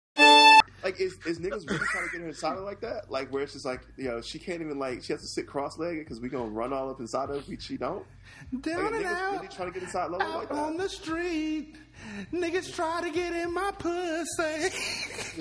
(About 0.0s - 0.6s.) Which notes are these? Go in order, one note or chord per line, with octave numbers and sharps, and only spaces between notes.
D4 A4 A5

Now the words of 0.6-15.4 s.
Like is is niggas really trying to get her inside her like that? Like where it's just like you know she can't even like she has to sit cross legged because we gonna run all up inside her if we, she don't. Down like, and niggas out, really trying to get inside Lola like out on the street, niggas try to get in my pussy.